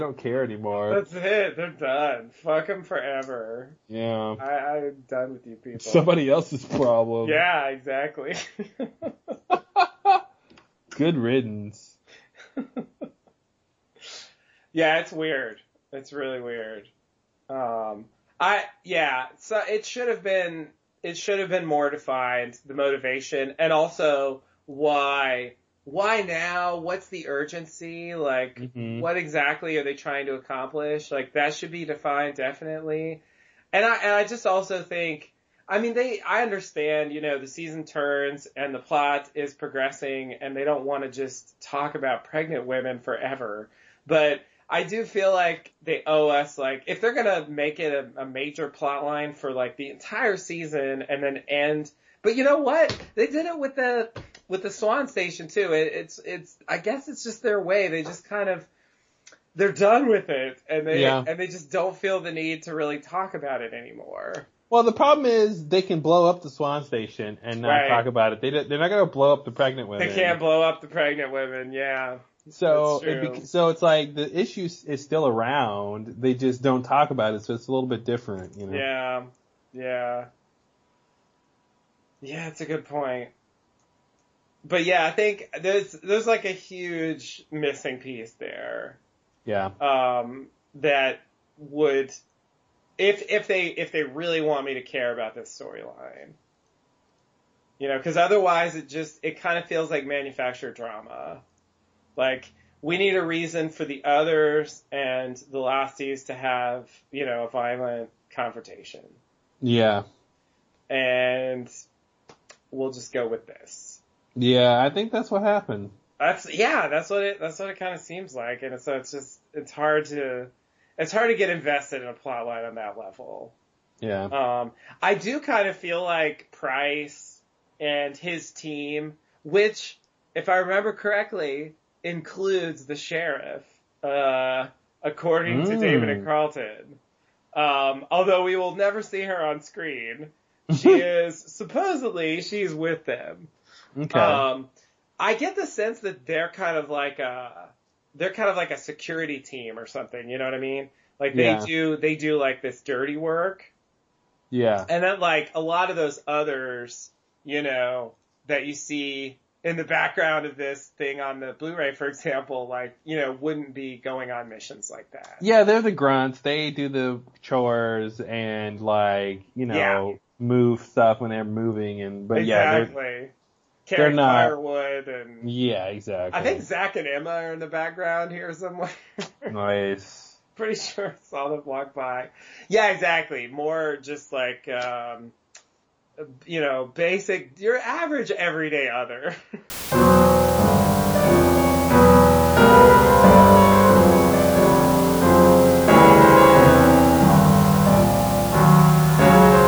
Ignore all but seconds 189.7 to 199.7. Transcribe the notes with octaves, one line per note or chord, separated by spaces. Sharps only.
E2 B2 F#3 C5
G#1 G2 D3
D5
E2 C3 F3 C#5
C#5
E2 B2 F#3 B4
C#2 B2 G3 A#4
B4
B4
C5
G1 G2 D3 G3 D5
D5
C#5
C5
F2 C#3 F#3 B4
C#5
D5
F1 F2 D3 G3 C#5
F2 C#3 F#3 C5
D2 C#3 E3 G3 C#5
C#5
C5
C#5
E2 C3 E3 C#5
G1 G2 D#3
C2 A#2 F3 D5
D#2 D#3 F#3
C#2 C#3 F#3 C#5
C5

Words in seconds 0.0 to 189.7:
don't care anymore? That's it. They're done. Fuck them forever. Yeah. I, I'm done with you people. Somebody else's problem. Yeah, exactly. Good riddance. yeah, it's weird. It's really weird. Um, I yeah. So it should have been it should have been more defined the motivation and also why why now? What's the urgency? Like, Mhm. what exactly are they trying to accomplish? Like, that should be defined definitely. And I, and I just also think, I mean, they, I understand, you know, the season turns and the plot is progressing and they don't want to just talk about pregnant women forever. But I do feel like they owe us, like, if they're gonna make it a, a major plot line for like the entire season and then end, but you know what? They did it with the, with the Swan Station too. It, it's, it's, I guess it's just their way. They just kind of, they're done with it and they, Yeah. and they just don't feel the need to really talk about it anymore. Well, the problem is they can blow up the Swan Station and not Right. talk about it. They they're not going to blow up the pregnant women. They can't blow up the pregnant women. Yeah. So it so it's like the issue is still around. They just don't talk about it, so it's a little bit different, you know. Yeah. Yeah. Yeah, it's a good point. But yeah, I think there's there's like a huge missing piece there. Yeah. Um that would if if they if they really want me to care about this storyline. You know, cuz otherwise it just it kind of feels like manufactured drama. Like we need a reason for the others and the Losties to have, you know, a violent confrontation. Yeah. And we'll just go with this. Yeah, I think that's what happened. That's yeah, that's what it that's what it kind of seems like, and so it's just it's hard to it's hard to get invested in a plot line on that level. Yeah. Um, I do kind of feel like Pryce and his team, which, if I remember correctly, includes the sheriff, uh, according to Mm. David and Carlton. Um, although we will never see her on screen, she is supposedly she's with them. Okay. Um, I get the sense that they're kind of like a, they're kind of like a security team or something. You know what I mean? Like they Yeah. do, they do like this dirty work, yeah. and then like a lot of those others, you know, that you see in the background of this thing on the Blu-ray, for example, like you know, wouldn't be going on missions like that. Yeah, they're the grunts. They do the chores and like, you know, Yeah. move stuff when they're moving and but yeah, they're exactly. Carry they're not- firewood and yeah, exactly. I think Zach and Emma are in the background here somewhere. nice. Pretty sure I saw them walk by. Yeah, exactly. More just like, um, you know, basic, your average everyday other.